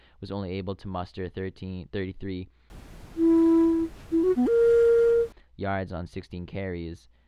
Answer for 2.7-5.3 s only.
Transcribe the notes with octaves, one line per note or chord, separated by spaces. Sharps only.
E4
E4
F#4
B3
A#4